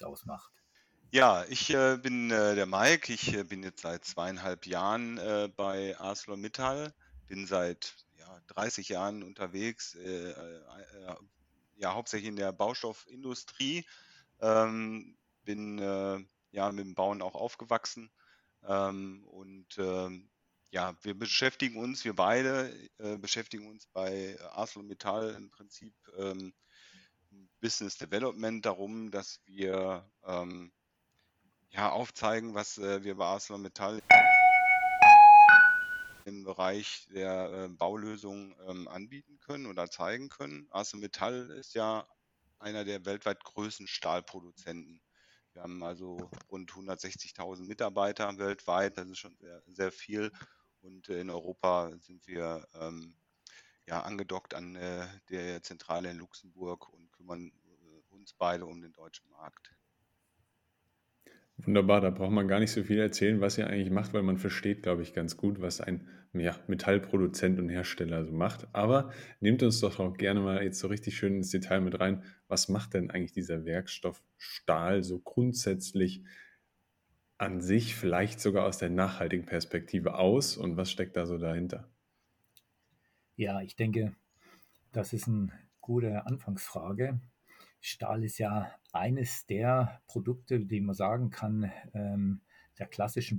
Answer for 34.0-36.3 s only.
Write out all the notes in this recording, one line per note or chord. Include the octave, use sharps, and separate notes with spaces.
F#5
G#5
F#6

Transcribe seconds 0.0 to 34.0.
ausmacht. Ja, ich äh, bin äh, der Mike. Ich äh, bin jetzt seit zweieinhalb Jahren äh, bei ArcelorMittal, bin seit ja, 30 Jahren unterwegs, äh, äh, ja, hauptsächlich in der Baustoffindustrie. Ähm, bin äh, ja mit dem Bauen auch aufgewachsen. Ähm, und ähm, ja, wir beschäftigen uns, wir beide äh, beschäftigen uns bei ArcelorMittal im Prinzip ähm, Business Development darum, dass wir ähm, ja, aufzeigen, was äh, wir bei ArcelorMittal